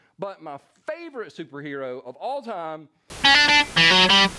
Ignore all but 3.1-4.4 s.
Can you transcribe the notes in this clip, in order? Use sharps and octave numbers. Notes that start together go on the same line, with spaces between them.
C#4
D4
D4
E3
F#3
G3